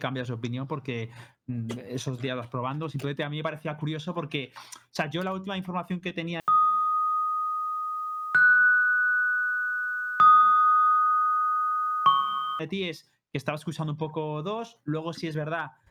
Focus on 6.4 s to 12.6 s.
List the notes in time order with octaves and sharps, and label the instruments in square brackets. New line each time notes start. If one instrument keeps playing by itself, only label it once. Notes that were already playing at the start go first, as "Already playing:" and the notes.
[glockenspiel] D#6
F#6
D#6
C#6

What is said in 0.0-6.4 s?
cambia su opinión porque mm, esos días vas probando. Simplemente a mí me parecía curioso porque, o sea, yo la última información que tenía